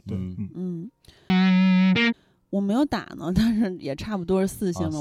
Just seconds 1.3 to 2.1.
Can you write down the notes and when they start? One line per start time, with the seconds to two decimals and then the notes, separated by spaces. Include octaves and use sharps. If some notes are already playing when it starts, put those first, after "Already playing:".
Already playing: F#3
1.96 A#3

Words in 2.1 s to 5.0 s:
我没有打呢，但是也差不多是四星了。